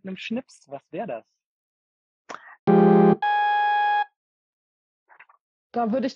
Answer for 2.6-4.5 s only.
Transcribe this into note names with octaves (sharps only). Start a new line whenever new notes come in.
F3 G#3 G4
G#5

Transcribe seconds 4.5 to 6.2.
Da würde ich